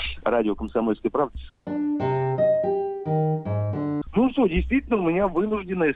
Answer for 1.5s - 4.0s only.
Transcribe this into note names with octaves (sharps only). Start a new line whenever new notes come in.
D4
C3
D#5
G4
D#3
G#2
D3